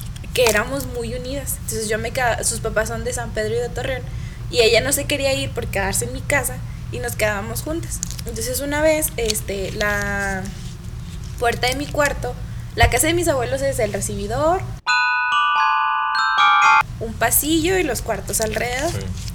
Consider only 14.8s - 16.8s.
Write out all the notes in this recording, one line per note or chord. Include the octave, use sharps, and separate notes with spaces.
A5 B5 D#6 F#6 D#7 E7
D6 F7 F#7
A5 C6 G#6
E6 G6
G#5 D6 D#6 F6 C#7 D7
A5 C#6 E6 F6 C7 D#7